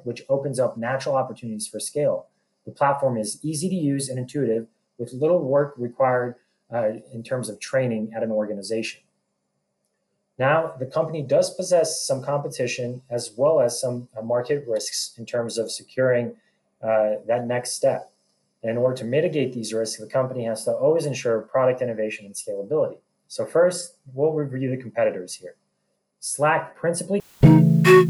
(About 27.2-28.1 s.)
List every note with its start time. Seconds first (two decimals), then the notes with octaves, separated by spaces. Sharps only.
27.43 C#3 E3 A3 D#4
27.86 F#4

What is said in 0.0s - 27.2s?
which opens up natural opportunities for scale. The platform is easy to use and intuitive, with little work required uh, in terms of training at an organization. Now, the company does possess some competition as well as some uh, market risks in terms of securing uh, that next step. And in order to mitigate these risks, the company has to always ensure product innovation and scalability. So first, we'll review the competitors here. Slack principally